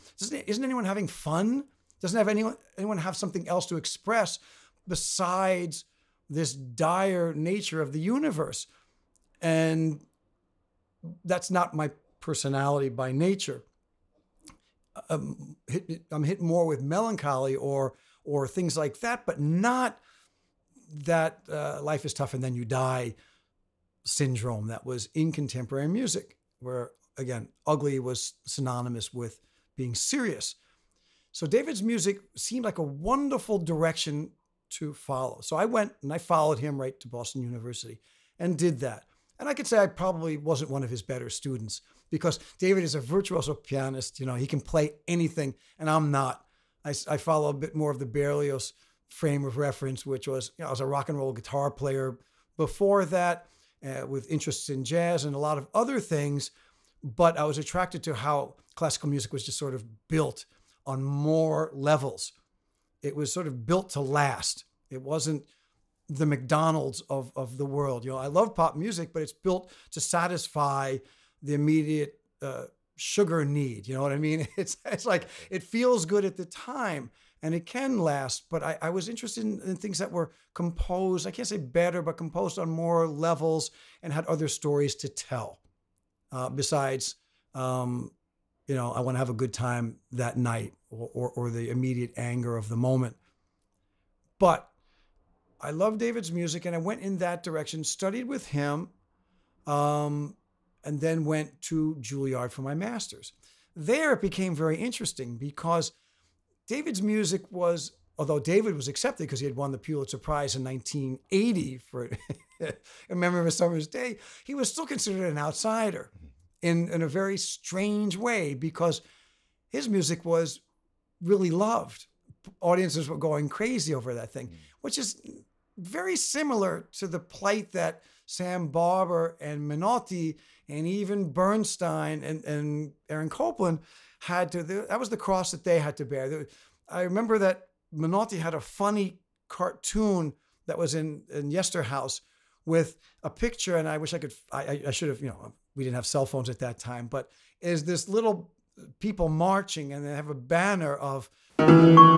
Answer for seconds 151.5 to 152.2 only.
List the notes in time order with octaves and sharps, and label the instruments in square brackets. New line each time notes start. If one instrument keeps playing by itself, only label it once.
[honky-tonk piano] D#3
[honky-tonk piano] E3 [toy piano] B4
[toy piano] C#6